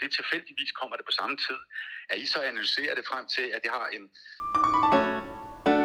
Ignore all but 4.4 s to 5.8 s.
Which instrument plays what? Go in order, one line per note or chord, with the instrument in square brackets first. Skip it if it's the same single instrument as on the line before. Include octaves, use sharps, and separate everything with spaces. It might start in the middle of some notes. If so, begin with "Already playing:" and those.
Already playing: [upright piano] D6
D6
C#6
B5
A5
[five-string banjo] A3 C#4 F#4 C#5
[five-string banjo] A3 D4 F#4 [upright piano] F#5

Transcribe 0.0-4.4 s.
Det tilfældigvis kommer det på samme tid. At I så analyserer det frem til, at det har en,